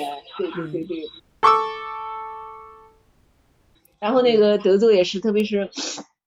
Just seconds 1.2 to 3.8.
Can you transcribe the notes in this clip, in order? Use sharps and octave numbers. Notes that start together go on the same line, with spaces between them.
A4 C#6 D6 E6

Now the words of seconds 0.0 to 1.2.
对对对对。